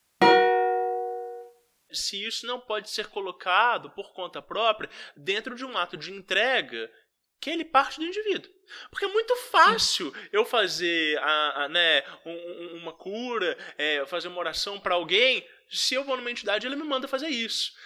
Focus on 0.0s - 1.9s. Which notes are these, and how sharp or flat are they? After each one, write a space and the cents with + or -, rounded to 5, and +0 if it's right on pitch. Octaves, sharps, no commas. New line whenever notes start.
F#4 +0 A#4 +35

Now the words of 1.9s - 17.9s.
Se isso não pode ser colocado por conta própria dentro de um ato de entrega que ele parte do indivíduo. Porque é muito fácil eu fazer a, a, né, um- uma cura, é, fazer uma oração para alguém, se eu vou numa entidade, ele me manda fazer isso.